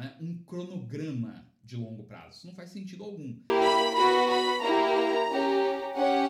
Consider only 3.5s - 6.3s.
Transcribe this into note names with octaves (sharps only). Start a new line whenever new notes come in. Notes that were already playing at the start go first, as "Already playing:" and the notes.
Already playing: A#3 E4 G4
B5
B3 F#4 B5
B5
A#3 E4 G4 A#5
C#4 G4
C#4 G4 F#5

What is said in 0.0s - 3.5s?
é, um cronograma de longo prazo. Isso não faz sentido algum.